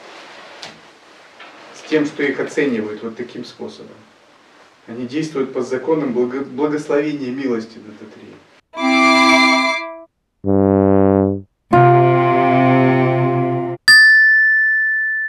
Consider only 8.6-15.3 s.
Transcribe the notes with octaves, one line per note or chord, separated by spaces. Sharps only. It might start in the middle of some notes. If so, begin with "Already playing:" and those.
C4 E4 D6 C7
G2
C3 F4
A6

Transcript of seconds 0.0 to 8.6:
с тем, что их оценивают вот таким способом. Они действуют по законам благословения милости ДТ-3.